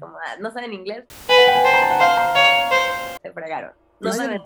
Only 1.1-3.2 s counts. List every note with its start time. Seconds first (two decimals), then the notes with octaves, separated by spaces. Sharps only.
1.29 B4 G#5
1.38 F#5
1.47 G5
1.55 G#5
1.64 C5 A5
1.73 A#5
1.82 A5
1.91 F#5
2.00 C5 F5
2.17 A#5
2.35 C#5 F5
2.71 C5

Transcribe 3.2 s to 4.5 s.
se fregaron. No pues saben